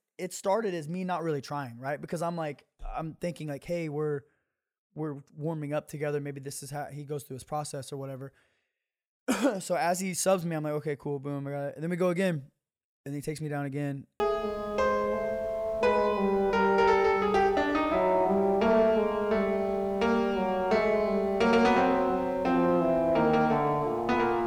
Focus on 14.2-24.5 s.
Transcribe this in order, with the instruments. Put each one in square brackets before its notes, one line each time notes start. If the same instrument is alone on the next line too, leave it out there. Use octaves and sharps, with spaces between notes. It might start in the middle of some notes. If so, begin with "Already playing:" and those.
Already playing: [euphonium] A3 [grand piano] G#4
[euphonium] G#3
[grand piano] C5
[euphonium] A3
[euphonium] G#3 [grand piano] B4
[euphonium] G3
[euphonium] G3 [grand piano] A#4
[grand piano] A#4
A4
A4
G#4
G4
D4
D#4
[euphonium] F#3 [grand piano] E4
[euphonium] G3
[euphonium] A3 [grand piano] A#3
[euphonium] G#3
[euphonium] G3 [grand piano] A3
[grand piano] A#3
[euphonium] F#3
[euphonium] G#3 [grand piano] A3
[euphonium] G3
[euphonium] F#3 [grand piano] A#3
[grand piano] A#3
B3
[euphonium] F#3 [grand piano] C4
[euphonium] F#3
[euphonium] F3 [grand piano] C4
[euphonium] E3
[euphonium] D#3 [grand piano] A#3
[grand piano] A#3
[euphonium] D3 [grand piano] A3
[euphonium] A#2
[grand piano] B3
A#3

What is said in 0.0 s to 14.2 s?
it started as me not really trying, right? Because I'm like, I'm thinking like, hey, we're, we're warming up together. Maybe this is how he goes through his process or whatever. so as he subs me, I'm like, okay, cool, boom, I got it. And then we go again, and he takes me down again.